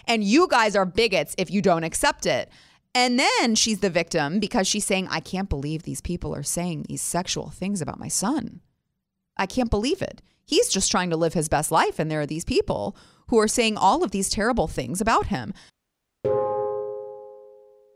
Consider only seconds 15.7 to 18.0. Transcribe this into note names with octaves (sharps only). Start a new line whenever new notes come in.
G#4 C5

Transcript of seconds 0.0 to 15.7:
And you guys are bigots if you don't accept it. And then she's the victim because she's saying, I can't believe these people are saying these sexual things about my son. I can't believe it. He's just trying to live his best life. And there are these people who are saying all of these terrible things about him.